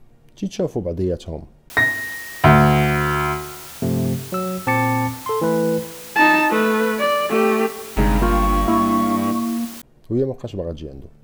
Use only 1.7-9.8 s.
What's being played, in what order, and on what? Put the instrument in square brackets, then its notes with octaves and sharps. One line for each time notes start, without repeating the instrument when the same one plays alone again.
[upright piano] A#6
D2
[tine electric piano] G2 C3 F3 A3
F#3 E6
A#2 C4 A5 D6 A6 C#7
A4 C6
E3 A3 B4
[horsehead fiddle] D#4 A5
A3 B4
D5
A3 G4
[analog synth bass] G1 [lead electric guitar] G2 [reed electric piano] C3 G#3 D#4 [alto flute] A#5
[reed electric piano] A#3 F4 G5 [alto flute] C#6
[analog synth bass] A#3 [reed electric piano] E4